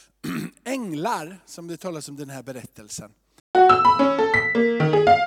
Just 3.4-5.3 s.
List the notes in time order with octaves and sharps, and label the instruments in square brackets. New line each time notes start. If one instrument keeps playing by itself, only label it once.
[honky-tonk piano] F#4
E6
B5
C#4
A4
B6
A#3
D#3
G#4
F5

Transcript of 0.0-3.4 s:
Änglar, som det talas om i den här berättelsen.